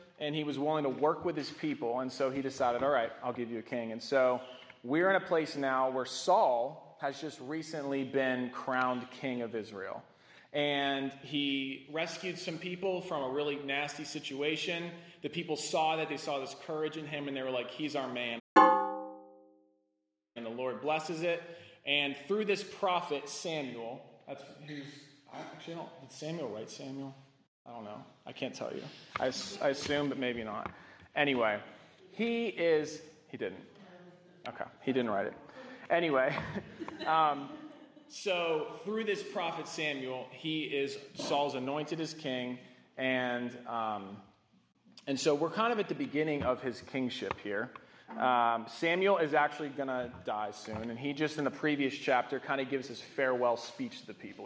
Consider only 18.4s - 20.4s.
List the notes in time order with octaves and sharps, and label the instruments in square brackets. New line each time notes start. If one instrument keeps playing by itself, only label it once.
[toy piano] D#4 G4 C5 G5 C6 D#6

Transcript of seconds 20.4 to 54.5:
and the Lord blesses it. And through this prophet, Samuel, that's who's, I actually don't, did Samuel write Samuel? I don't know. I can't tell you. I, I assume, but maybe not. Anyway, he is, he didn't. Okay, he didn't write it. Anyway, um, so, through this prophet Samuel, he is Saul's anointed as king, and, um, and so we're kind of at the beginning of his kingship here. Um, Samuel is actually going to die soon, and he just in the previous chapter kind of gives his farewell speech to the people.